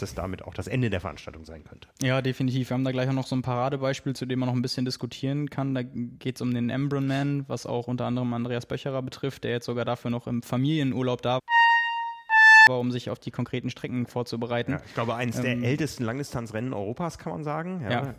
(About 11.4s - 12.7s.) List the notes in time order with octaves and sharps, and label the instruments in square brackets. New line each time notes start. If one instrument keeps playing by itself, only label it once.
[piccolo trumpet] A#5
A5